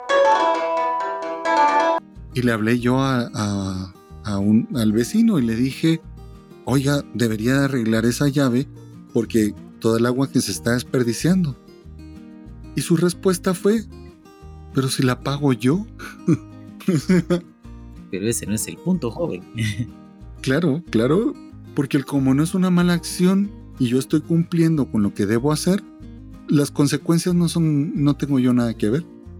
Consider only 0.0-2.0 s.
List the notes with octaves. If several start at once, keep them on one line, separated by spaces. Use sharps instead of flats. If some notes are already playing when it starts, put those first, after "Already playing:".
Already playing: B3
G3 C#5
A4
E3 F#4
E4
E3 E4
B3
G3
E3
A3 E4
D4
B2 D4
E4